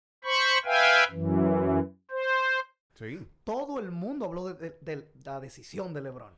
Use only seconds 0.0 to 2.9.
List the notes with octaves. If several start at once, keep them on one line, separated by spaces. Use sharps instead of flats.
C5 B5 C#6
B4 E5 F5 G5 G#5
F#2 E3
C5